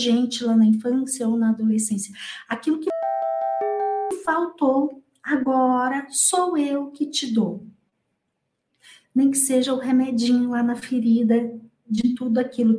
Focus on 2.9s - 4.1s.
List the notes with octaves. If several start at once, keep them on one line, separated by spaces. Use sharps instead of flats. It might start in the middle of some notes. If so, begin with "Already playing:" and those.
Already playing: E5
G5
E5
G5
G#4
G5